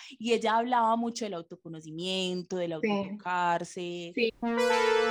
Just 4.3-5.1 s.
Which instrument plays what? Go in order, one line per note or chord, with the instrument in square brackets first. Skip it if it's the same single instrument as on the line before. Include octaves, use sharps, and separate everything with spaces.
[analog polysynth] A#3
B4
A#3 A4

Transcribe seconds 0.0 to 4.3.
Y ella hablaba mucho del autoconocimiento, del autotocarse,